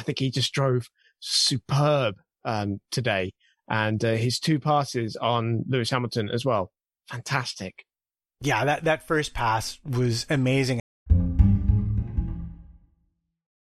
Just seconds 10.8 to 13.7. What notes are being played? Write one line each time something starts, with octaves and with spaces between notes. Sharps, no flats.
F2
G2
G#2
A#2
E3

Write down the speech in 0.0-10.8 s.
think he just drove superb, um, today. And uh, his two passes on Lewis Hamilton as well. Fantastic. Yeah, that, that first pass was amazing.